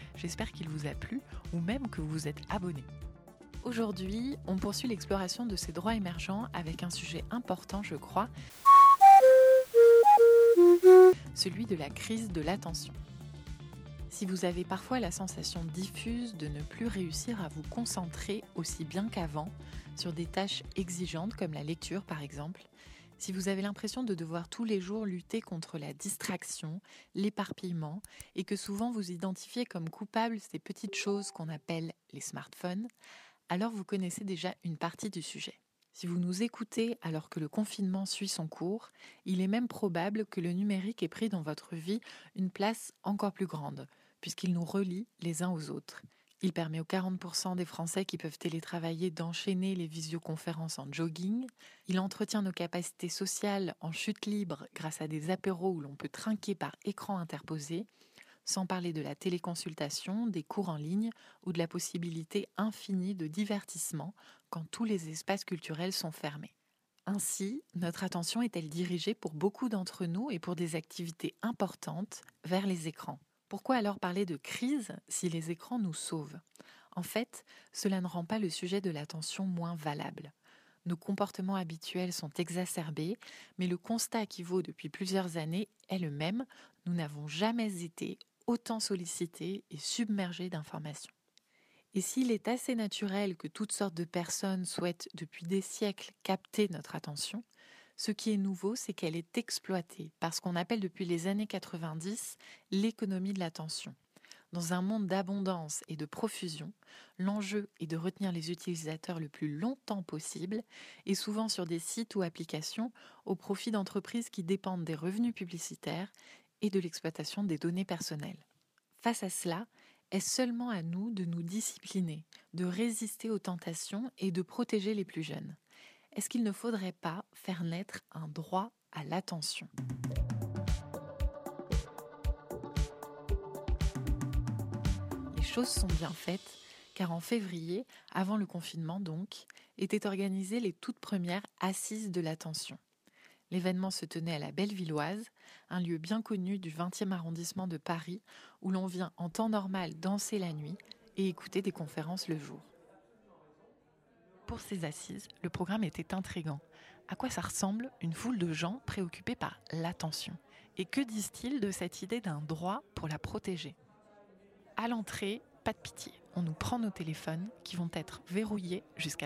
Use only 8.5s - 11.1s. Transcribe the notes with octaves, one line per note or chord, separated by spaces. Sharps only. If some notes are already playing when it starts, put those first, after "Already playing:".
C#6
G5
C5
A#4
G#5
A#4
F4
F#4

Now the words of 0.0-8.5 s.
J'espère qu'il vous a plu ou même que vous vous êtes abonné. Aujourd'hui, on poursuit l'exploration de ces droits émergents avec un sujet important, je crois,